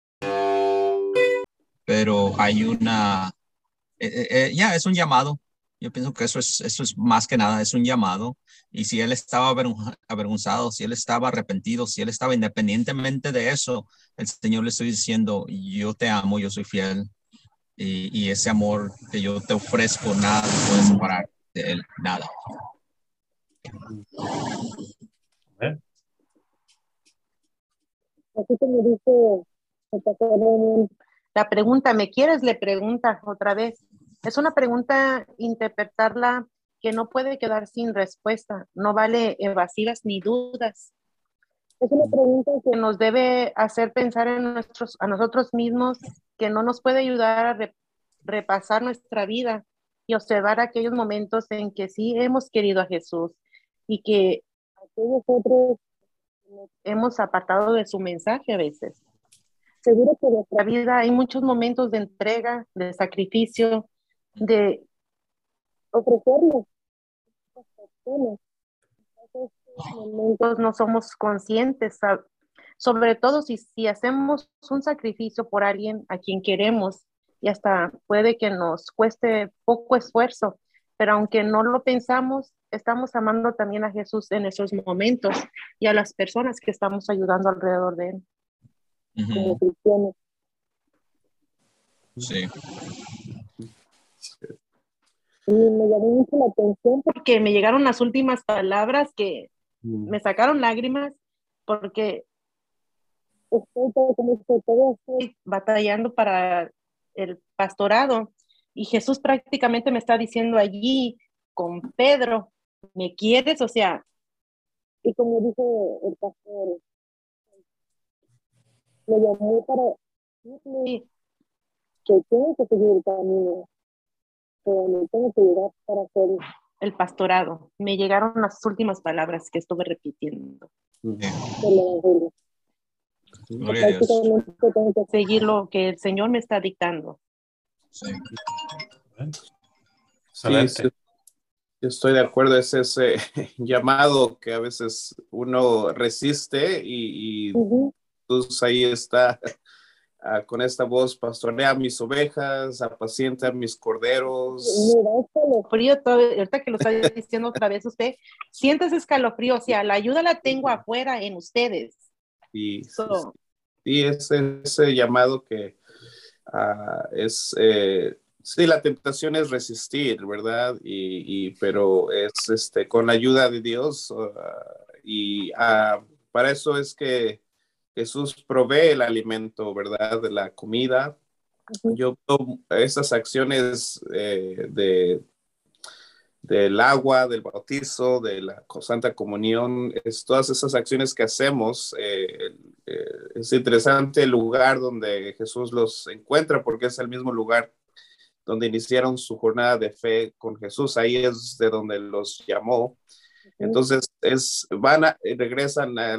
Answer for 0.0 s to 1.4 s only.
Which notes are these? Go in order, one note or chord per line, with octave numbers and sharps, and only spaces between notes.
G2
B4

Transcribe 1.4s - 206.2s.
pero hay una eh, eh, eh, ya es un llamado. Yo pienso que eso es eso es más que nada es un llamado. Y si él estaba avergonzado si él estaba arrepentido si él estaba independientemente de eso el Señor le estoy diciendo yo te amo yo soy fiel. Y, ese amor que yo te ofrezco, nada puede separar de él, nada. Así como dice la pregunta, ¿me quieres? Le pregunta otra vez. Es una pregunta interpretarla que no puede quedar sin respuesta. No vale evasivas ni dudas. Es una pregunta que nos debe hacer pensar en nuestros, a nosotros mismos, que no nos puede ayudar a repasar nuestra vida y observar aquellos momentos en que sí hemos querido a Jesús y que aquellos otros hemos apartado de su mensaje a veces. Seguro que en nuestra vida hay muchos momentos de entrega, de sacrificio, de ofrecernos momentos no somos conscientes, sobre todo si, si hacemos un sacrificio por alguien a quien queremos y hasta puede que nos cueste poco esfuerzo, pero aunque no lo pensamos, estamos amando también a Jesús en esos momentos y a las personas que estamos ayudando alrededor de él. Como cristianos. Sí. Y me llamó mucho la atención porque me llegaron las últimas palabras que mm. me sacaron lágrimas porque estoy como todo estoy batallando para el pastorado y Jesús prácticamente me está diciendo allí con Pedro, ¿me quieres? O sea, y como dice el pastor, me llamó para que tengo que seguir el camino tengo que llegar para hacer el pastorado. Me llegaron las últimas palabras que estuve repitiendo. Tengo que seguir lo que el Señor me está dictando. Sí. estoy de acuerdo, es ese llamado que a veces uno resiste y, y ahí está Ah, con esta voz pastorea mis ovejas, apacienta mis corderos. Mira, escalofrío, todo, ahorita que lo está diciendo otra vez usted, sientes escalofrío, o sea, la ayuda la tengo afuera en ustedes. Y, sí, es ese llamado que uh, es, eh, sí, la tentación es resistir, ¿verdad? Y, y, pero es este, con la ayuda de Dios ah, y para eso es que Jesús provee el alimento, ¿verdad? De la comida. Yo veo esas acciones eh, de, del agua, del bautizo, de la Santa Comunión, es, todas esas acciones que hacemos. Eh, eh, es interesante el lugar donde Jesús los encuentra porque es el mismo lugar donde iniciaron su jornada de fe con Jesús. Ahí es de donde los llamó. Entonces, es, van a, eh, regresan